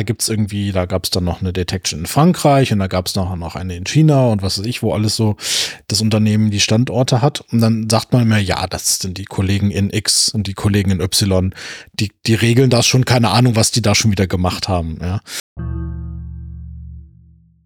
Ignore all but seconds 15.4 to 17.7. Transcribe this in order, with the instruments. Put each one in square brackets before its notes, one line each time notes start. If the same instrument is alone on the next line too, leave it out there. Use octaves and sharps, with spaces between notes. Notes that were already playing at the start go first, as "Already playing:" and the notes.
[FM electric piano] D2 A#2 E3